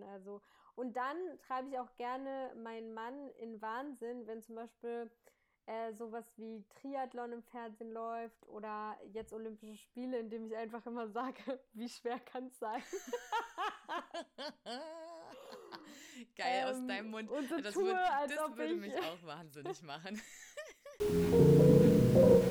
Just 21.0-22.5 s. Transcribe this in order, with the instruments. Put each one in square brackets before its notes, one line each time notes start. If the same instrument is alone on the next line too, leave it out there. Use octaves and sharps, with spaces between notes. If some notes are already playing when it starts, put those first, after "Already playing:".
Already playing: [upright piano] G#4
F2
F2
A#4
D3 A4
F3 A#4
B4
C#2
C#2
B2
F#3 C5
B4
A#4